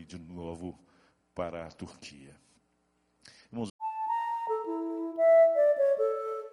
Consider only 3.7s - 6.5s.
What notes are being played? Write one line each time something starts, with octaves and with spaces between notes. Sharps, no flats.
A5
A#5
A4
E4
E5
D5
C#5
A4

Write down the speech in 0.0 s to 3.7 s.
de novo para a Turquia. Irmãos,